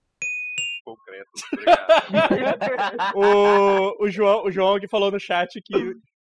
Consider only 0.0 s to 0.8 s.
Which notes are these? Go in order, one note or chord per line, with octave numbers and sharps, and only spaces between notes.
D#7
F7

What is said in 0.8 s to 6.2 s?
concreto. O, o, João, o João que falou no chat que